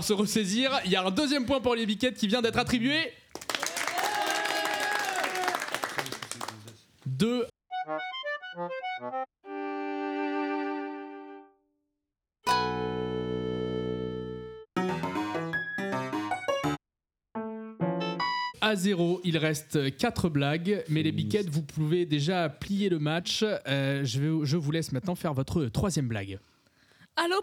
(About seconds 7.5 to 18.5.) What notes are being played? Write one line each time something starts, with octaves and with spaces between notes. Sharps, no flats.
F#5
D#3
F#5
C6
D5
F#5
F3
C5
F#5
B2
C4
D4 G4
B1 A4 B4 F#5 G#5
F#3
E2
F#2
G#2
E3
G#6
G3
C3
G#2
F#5
C#5
D2
A3
E3 F3 C#4
A4
B5 C#6